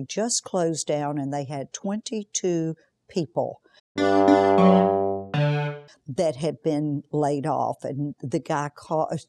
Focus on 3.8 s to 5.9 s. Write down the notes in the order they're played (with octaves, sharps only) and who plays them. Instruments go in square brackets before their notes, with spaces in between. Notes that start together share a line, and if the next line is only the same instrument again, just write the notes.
[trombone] G2 [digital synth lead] D4
[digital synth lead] D4
F#3
D3